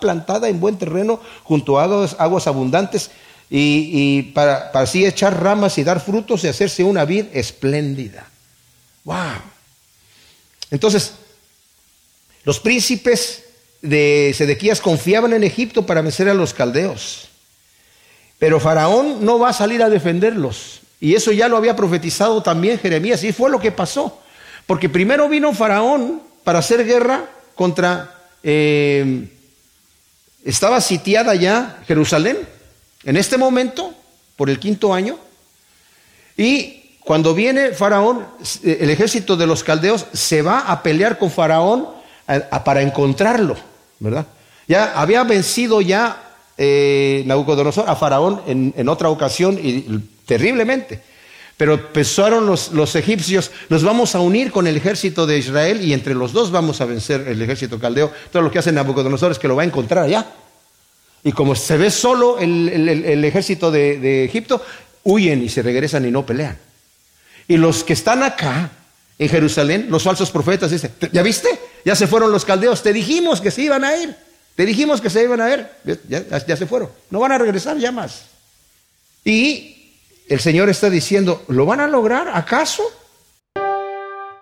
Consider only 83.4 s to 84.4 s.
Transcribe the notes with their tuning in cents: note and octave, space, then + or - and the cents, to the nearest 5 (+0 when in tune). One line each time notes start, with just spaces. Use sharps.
G4 +10 D5 +0 G5 +0